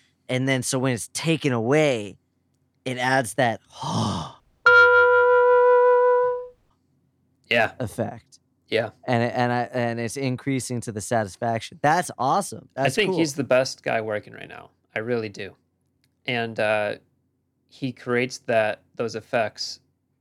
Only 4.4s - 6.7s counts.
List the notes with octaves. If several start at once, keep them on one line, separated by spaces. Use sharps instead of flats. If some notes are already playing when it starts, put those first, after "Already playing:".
B4 F6